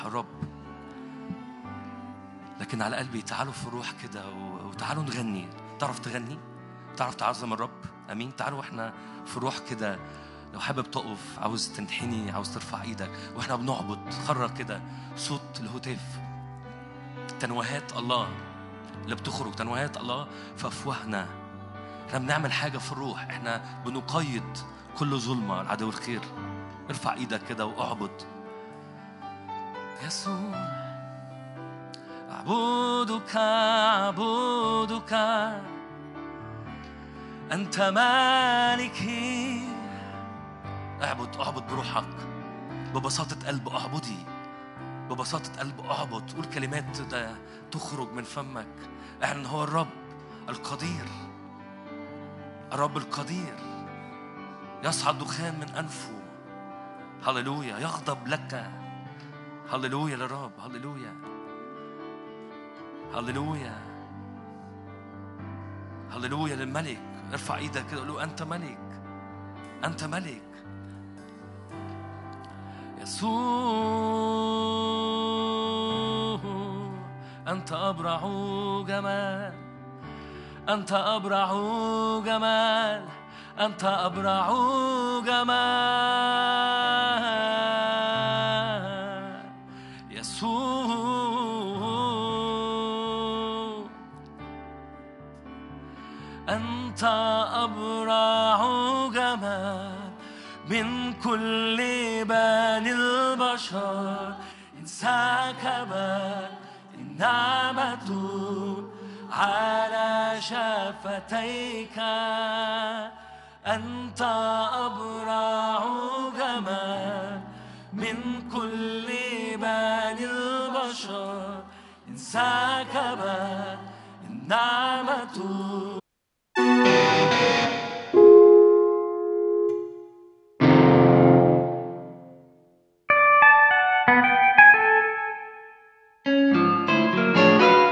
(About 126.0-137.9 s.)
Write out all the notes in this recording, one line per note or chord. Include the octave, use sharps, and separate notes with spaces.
B3 F#4 A5
D#3 G3 B4
A#3 C#4
F4 G#4
F2 C3 D#3
D5
A5
F#5
B3
G5
G#5
A4
C#4
G#2 F3
D2 E4 C5
F#3 A#3
A2 F3 D4 G#4 A#4 C#5
F#4 B4 D#5 F5